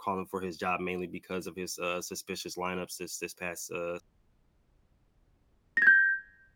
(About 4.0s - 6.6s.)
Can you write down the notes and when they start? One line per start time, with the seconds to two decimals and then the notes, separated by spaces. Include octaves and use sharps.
5.77 A#6
5.82 G#6
5.87 G6